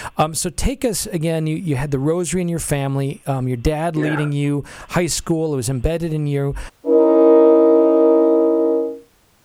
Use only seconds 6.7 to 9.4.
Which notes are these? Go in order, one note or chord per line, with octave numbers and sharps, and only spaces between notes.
C#4 D#4 E4 A#4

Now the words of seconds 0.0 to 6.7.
Um, so take us again. You, you had the Rosary in your family. Um, your dad yeah. leading you. High school. It was embedded in you.